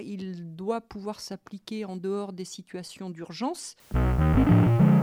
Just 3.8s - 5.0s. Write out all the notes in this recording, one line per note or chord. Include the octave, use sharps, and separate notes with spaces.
B1
D#2
G#1 C4
A2 F3 D4
A#2
D3 F3 G#3